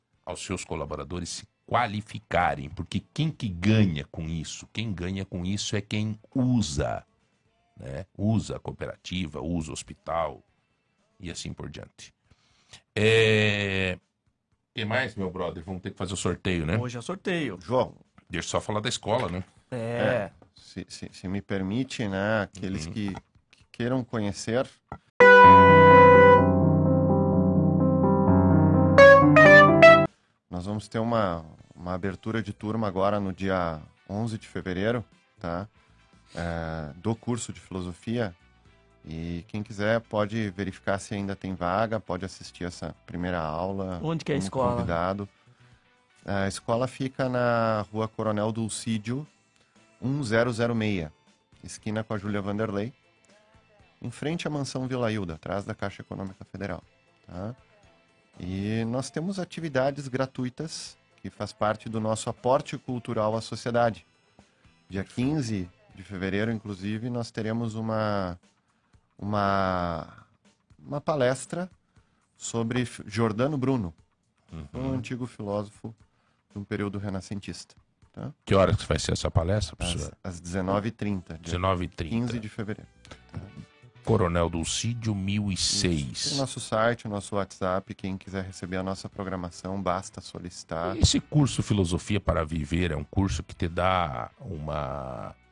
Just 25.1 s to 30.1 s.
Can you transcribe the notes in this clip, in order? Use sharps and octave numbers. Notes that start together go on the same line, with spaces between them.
G3 B4
F#2
D#3
C4
G3
F#2
D#3
C4
G3
F#2
D#3
C4
G3
F#2
D#3
C4
C4 C#5
D3
D#5
G3 D5
E4
E5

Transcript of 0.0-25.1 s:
aos seus colaboradores se qualificarem, porque quem que ganha com isso? Quem ganha com isso é quem usa, né? Usa a cooperativa, usa o hospital e assim por diante. É... O que mais, meu brother? Vamos ter que fazer o sorteio, né? Hoje é o sorteio. João. Deixa eu só falar da escola, né? É. Se, se, se me permite, né, aqueles Uhum. que, que queiram conhecer,